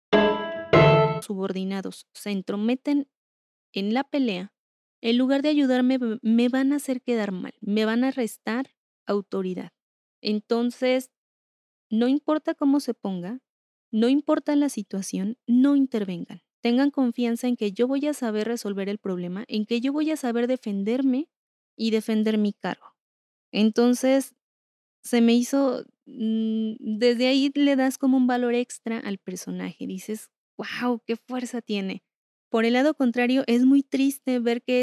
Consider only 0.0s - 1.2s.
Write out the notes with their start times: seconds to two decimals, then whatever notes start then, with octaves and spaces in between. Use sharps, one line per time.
0.13 G#3 D4 E4
0.73 A1 D2 A4 E5 C6